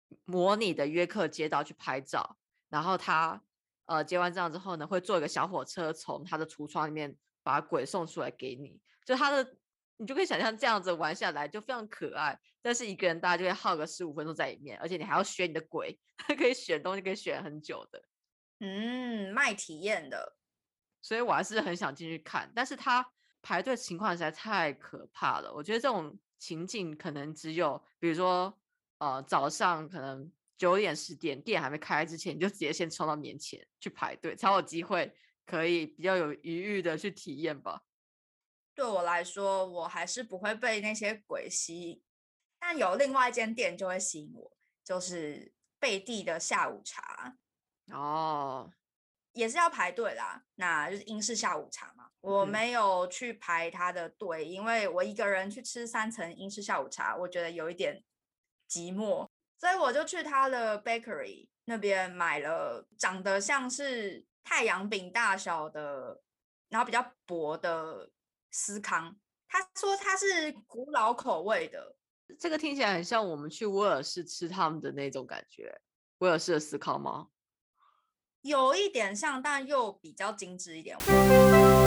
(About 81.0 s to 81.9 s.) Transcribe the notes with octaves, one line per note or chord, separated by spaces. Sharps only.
C2 C3 G3 G4
C5
E5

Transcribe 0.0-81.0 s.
模拟的约克街道去拍照，然后他。呃，结完账之后呢，会坐一个小火车从他的橱窗里面把鬼送出来给你。就他的，你就可以想象这样子玩下来就非常可爱。但是一个人大家就会耗个十五分钟在里面，而且你还要选你的鬼，他 可以选东西，可以选很久的。嗯，卖体验的，所以我还是很想进去看。但是他排队情况实在太可怕了。我觉得这种情境可能只有，比如说呃早上可能。九点十点店还没开之前，你就直接先冲到面前去排队，才有机会可以比较有余裕的去体验吧。对我来说，我还是不会被那些鬼吸引，但有另外一间店就会吸引我，就是贝蒂的下午茶。哦，也是要排队啦，那就是英式下午茶嘛。我没有去排他的队，因为我一个人去吃三层英式下午茶，我觉得有一点寂寞。所以我就去他的 bakery 那边买了长得像是太阳饼大小的，然后比较薄的司康。他说他是古老口味的，这个听起来很像我们去威尔士吃他们的那种感觉。威尔士的司康吗？有一点像，但又比较精致一点。